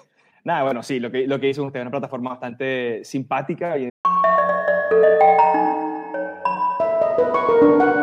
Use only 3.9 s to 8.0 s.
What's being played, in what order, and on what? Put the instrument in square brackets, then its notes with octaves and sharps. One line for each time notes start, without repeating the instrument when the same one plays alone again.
[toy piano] C#6
E5
D5
D5
D5
A4
D#5
G5
A#5
D#4
C#5
B5
[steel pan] E5
D#5
B4
C#6
A#4
D4
F#5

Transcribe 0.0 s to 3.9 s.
Nada, bueno, sí, lo que, lo que hizo usted es una plataforma bastante simpática y